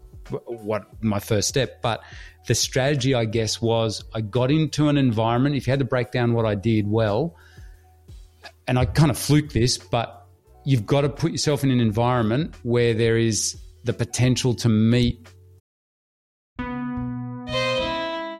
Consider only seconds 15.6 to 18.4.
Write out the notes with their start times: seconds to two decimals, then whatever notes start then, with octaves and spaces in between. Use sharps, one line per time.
16.59 C#3 B3
16.97 B2
17.48 B2 C5 D#5
17.79 G#3 C#4 E4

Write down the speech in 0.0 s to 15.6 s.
what my first step. But the strategy, I guess, was I got into an environment. If you had to break down what I did well, and I kind of fluked this, but you've got to put yourself in an environment where there is the potential to meet